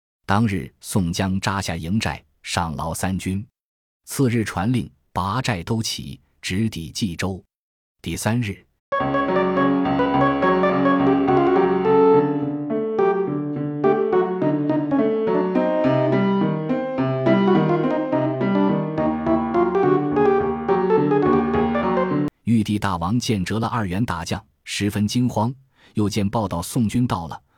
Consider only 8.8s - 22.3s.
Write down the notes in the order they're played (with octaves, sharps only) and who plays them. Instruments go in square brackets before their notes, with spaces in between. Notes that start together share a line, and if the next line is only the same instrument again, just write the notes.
[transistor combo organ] C#5
[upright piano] C#2
[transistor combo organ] C#5
[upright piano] F#3
[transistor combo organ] D5
[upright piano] C#3 [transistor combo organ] C#5
[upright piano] C#2
[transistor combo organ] B4
[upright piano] C#2
[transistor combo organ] C#5
[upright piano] F#3 [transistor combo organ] C#5
[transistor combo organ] D5
[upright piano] C#3
[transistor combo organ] C#5
[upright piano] C#2
[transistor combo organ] G4
[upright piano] C#2 [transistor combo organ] F#4
[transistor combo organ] F4
F#4
[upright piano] F#3 [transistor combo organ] G4
[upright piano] C#3 [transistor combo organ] A4
[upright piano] D3
D3
A3
[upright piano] F#3 [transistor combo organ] G4
[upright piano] D3
D3
[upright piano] A3 [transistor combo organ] G4
[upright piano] F#3 [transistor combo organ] F#4
[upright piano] D3 [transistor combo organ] D#4
[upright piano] D3 [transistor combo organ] D#4
[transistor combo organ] C#4
[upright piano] A3
F#3
[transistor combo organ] D4
[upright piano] C4 [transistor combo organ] D#4
[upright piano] C3
G3
D#3
C4
C3
[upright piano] G3 [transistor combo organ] E4
[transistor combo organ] F#4
[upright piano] D#3
[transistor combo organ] F4
[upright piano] C4
[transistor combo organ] D#4
[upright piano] C3 [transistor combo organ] D#4
[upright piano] G3
[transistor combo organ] D4
[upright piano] D#3
[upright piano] D#2 [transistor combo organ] D#4
[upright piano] D#2 [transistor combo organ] E4
[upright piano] F#3 [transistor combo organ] F4
[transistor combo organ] G4
[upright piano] D3 [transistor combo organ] F#4
[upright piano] D#2
[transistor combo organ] G#4
G4
[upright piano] D#2
[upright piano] F#3 [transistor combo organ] G4
[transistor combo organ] A4
[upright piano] D3
[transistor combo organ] G#4
[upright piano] D#2 [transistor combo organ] F#4
[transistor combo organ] G4
[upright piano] D#2 [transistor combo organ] G#4
[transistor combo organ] D5
[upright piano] F#3
[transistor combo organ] C5
[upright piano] D3